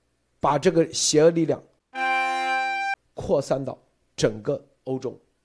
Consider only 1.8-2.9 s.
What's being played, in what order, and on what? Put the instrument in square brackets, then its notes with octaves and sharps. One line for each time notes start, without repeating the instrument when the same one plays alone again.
[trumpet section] C4 F4 G5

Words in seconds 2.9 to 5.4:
扩散到整个欧洲，